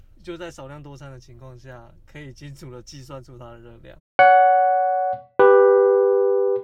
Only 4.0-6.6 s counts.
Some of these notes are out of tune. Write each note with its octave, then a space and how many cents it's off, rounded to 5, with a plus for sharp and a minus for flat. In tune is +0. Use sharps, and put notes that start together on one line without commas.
C#5 +30 F#5 +0
G4 +10 B4 +0